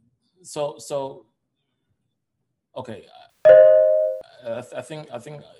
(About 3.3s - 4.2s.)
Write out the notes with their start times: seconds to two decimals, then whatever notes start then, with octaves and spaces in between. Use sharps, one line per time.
3.45 C5 D#5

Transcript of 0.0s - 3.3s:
so so okay